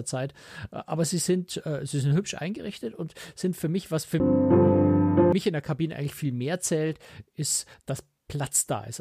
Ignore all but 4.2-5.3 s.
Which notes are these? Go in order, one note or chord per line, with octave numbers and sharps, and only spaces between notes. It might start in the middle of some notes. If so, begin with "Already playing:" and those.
Already playing: G2 D3 F3 C4
G2 D3 F3
F3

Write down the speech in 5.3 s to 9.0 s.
mich in der Kabine eigentlich viel mehr zählt, ist das Platz da ist.